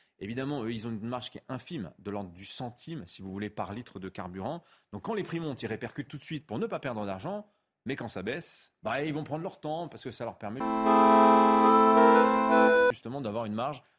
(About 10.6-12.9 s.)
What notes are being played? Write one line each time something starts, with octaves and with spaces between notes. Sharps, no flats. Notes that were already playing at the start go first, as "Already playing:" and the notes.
Already playing: A3 C4 E4
G#4
G#4
A4
A#4
B4
C5
B4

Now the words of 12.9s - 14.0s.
justement d'avoir une marge